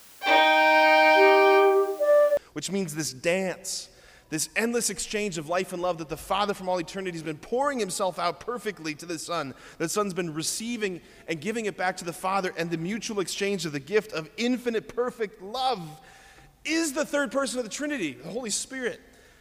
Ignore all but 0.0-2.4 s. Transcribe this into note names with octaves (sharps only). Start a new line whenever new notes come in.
D#4 G5
G4
D5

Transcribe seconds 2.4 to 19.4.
which means this dance, this endless exchange of life and love that the Father from all eternity has been pouring himself out perfectly to the Son. The Son's been receiving and giving it back to the Father, and the mutual exchange of the gift of infinite perfect love is the third person of the Trinity, the Holy Spirit.